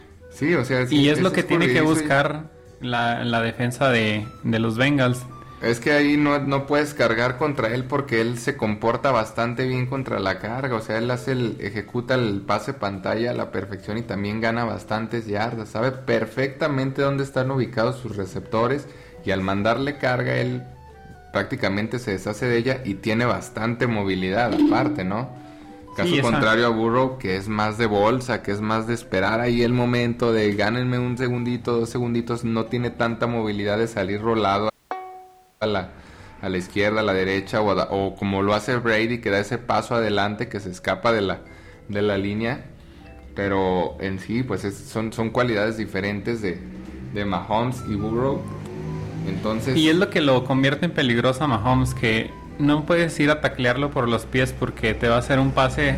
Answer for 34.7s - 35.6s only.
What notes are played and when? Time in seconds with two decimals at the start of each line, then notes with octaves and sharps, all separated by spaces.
34.91 F#4